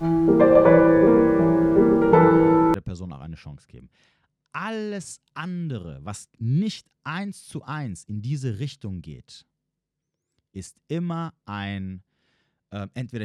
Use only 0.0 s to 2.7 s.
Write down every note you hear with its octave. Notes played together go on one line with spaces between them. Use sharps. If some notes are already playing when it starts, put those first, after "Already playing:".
Already playing: E3
G3 A#3
C5 D5
D5
E3 B4 C#5
G3
A#3
E3
G3 A#3
A#4
E3 A4 B4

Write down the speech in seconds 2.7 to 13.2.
der Person auch eine Chance geben. Alles andere, was nicht eins zu eins in diese Richtung geht, ist immer ein, äh, entweder